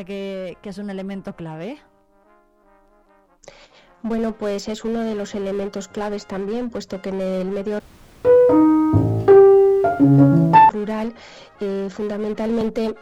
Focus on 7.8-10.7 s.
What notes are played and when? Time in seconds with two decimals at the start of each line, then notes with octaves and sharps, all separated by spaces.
8.25 B4
8.49 D#4
8.93 A1
9.28 G4
9.84 F5
10.00 C#3
10.18 C#4
10.32 E3
10.53 A5